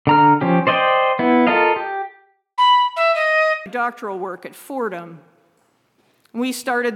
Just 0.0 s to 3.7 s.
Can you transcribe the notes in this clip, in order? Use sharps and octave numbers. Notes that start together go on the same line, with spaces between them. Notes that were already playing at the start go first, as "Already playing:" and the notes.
D3 A#5 F6
F3 C#4 G4
C5 D5 D#5 F5 G5
B3 E4
F4 A4 A#4 D#5 F5
G4
B5
E5
D#5